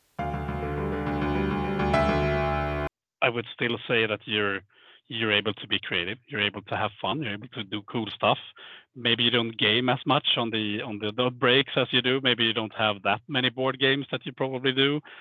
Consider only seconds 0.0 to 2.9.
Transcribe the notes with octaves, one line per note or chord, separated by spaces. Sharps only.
D2 F5
D2
D2
D3
G3
D3
D2
D2
G3
D2
G3
D2
D2 E5
D2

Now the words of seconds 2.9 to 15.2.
I would still say that you're you're able to be creative. You're able to have fun. You're able to do cool stuff. Maybe you don't game as much on the on the, the breaks as you do. Maybe you don't have that many board games that you probably do.